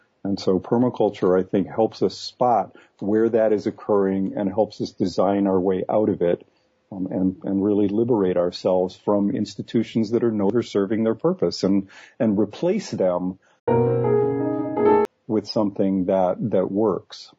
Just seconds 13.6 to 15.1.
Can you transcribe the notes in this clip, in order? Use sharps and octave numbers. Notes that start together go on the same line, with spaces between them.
B2 A#3 A#4
C4
A#3 G#4
C#3
D#4
D#4
A#3 G#4
A3 A4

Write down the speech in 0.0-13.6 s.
And so permaculture, I think, helps us spot where that is occurring and helps us design our way out of it um, and, and really liberate ourselves from institutions that are no longer serving their purpose and, and replace them